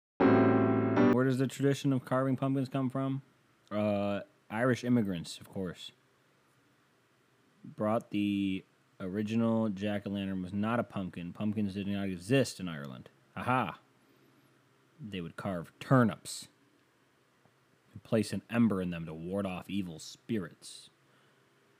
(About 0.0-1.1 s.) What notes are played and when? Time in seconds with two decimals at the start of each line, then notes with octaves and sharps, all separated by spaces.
0.20 A1 A2 G3 C4 F#4
0.96 B2 G3 D4